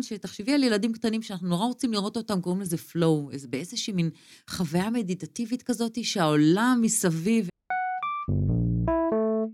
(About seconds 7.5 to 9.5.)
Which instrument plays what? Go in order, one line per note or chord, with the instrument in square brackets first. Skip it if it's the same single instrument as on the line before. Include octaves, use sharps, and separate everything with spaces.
[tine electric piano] F#5
D6
G1
A#1
E4
A3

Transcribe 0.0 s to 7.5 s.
שתחשבי על ילדים קטנים שאנחנו נורא רוצים לראות אותם, קוראים לזה flow, באיזושהי מין חוויה מדיטטיבית כזאת, שהעולם מסביב